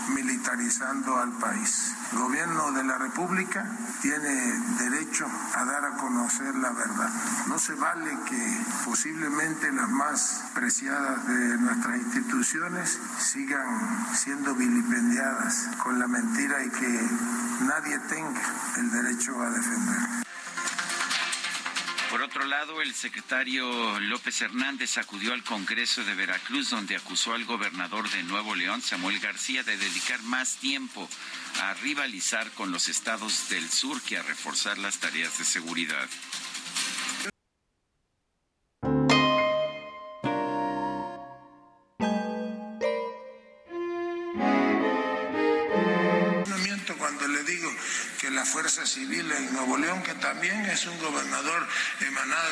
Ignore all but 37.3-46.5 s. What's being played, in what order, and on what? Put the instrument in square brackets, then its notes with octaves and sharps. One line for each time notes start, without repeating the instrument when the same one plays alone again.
[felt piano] D2 C4
[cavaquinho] D#5 C6
[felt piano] C7
[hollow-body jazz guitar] C2 D4 A#4 [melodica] F4 C#5 [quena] A#5
[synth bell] G3 A3 B4 D#5 G#5 G6
A#4 C5 D5 B5
[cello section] F4
G#3 B3 C#4 E4 F#4 G#4
C4 A4 D#5
D#4 G#4 A#4
F3 F#3 G#3 A4 C5 D#5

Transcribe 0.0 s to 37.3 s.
militarizando al país. El gobierno de la República tiene derecho a dar a conocer la verdad. No se vale que posiblemente las más preciadas de nuestras instituciones sigan siendo vilipendiadas con la mentira y que nadie tenga el derecho a defender. Por otro lado, el secretario López Hernández acudió al Congreso de Veracruz, donde acusó al gobernador de Nuevo León, Samuel García, de dedicar más tiempo a rivalizar con los estados del sur que a reforzar las tareas de seguridad. Yo